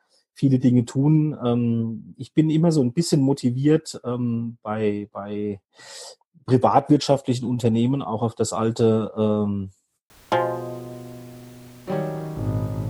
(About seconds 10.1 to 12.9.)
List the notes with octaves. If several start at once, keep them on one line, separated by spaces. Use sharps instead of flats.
B2 F3 G#3
D#3 F#3 G3 C#4
G#1 A#2